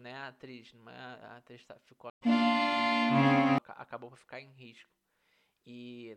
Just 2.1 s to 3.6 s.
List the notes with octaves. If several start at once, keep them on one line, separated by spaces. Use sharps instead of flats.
A#3 D4 F4
C#3 C4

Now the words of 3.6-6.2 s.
acabou por ficar em risco. E